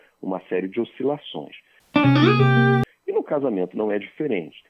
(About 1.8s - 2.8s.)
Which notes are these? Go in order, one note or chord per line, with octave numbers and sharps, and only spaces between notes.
D4
C3 C#4
D4
A#3
G#4
C3 G4
A#3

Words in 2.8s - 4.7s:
E no casamento não é diferente.